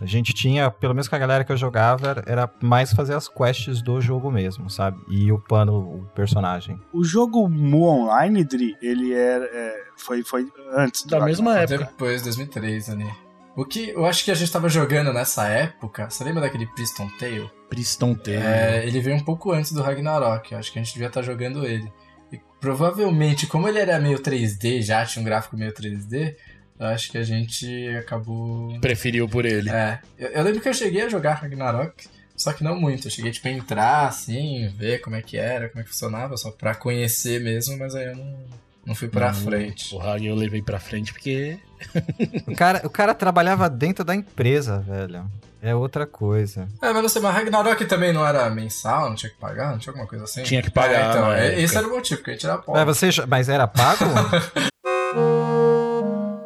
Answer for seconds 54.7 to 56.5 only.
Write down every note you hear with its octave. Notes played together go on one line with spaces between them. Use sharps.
F#4 C5 D#6
D#3 A#3
G#3